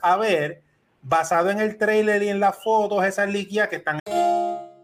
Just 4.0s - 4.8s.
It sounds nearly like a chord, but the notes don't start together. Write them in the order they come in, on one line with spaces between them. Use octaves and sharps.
G#3 F4 G#4